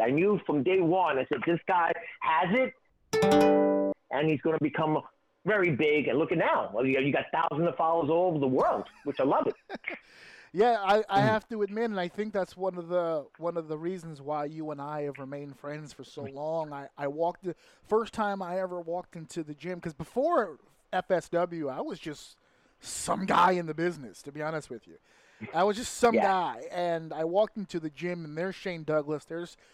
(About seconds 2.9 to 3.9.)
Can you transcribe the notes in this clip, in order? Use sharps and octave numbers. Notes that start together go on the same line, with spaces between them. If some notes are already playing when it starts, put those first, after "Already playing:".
A4
G3
D4
B4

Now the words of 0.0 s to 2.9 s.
I knew from day one. I said, this guy has it,